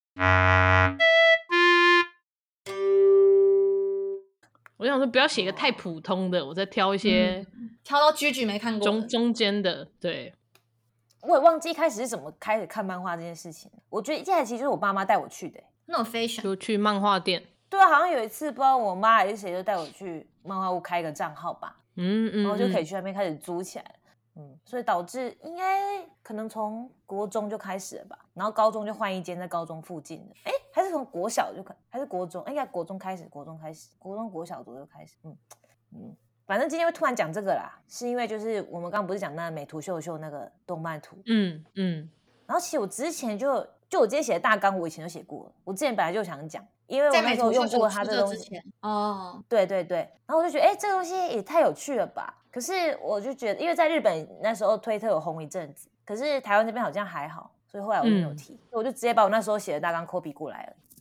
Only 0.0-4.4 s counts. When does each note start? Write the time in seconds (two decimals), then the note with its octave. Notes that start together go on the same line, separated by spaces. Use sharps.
0.18 F#2
0.99 E5
1.51 F4
2.66 G3 G4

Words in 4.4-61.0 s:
我想说不要写一个太普通的，我再挑一些挑到居居没看过中中间的。对，我也忘记一开始是怎么开始看漫画这件事情。我觉得一开始其实就是我爸妈带我去的，那种 fashion 就去漫画店。对啊，好像有一次不知道我妈还是谁就带我去漫画屋开一个账号吧，嗯嗯，然后就可以去那边开始租起来嗯，所以导致应该可能从国中就开始了吧，然后高中就换一间在高中附近的，哎，还是从国小就开，还是国中，应该国中开始，国中开始，国中国小左右开始，嗯嗯，反正今天会突然讲这个啦，是因为就是我们刚刚不是讲那美图秀秀那个动漫图，嗯嗯，然后其实我之前就就我之前写的大纲，我以前就写过了，我之前本来就想讲。因为我那时候用过它这东西哦，对对对，然后我就觉得，哎，这个东西也太有趣了吧！可是我就觉得，因为在日本那时候推特有红一阵子，可是台湾这边好像还好，所以后来我就没有提，我就直接把我那时候写的大纲 copy 过来了。